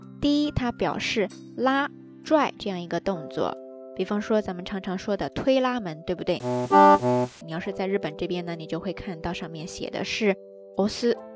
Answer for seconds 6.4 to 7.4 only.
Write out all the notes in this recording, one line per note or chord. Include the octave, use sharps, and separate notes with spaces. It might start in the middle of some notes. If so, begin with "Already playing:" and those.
B2
G3 D4 G4
B2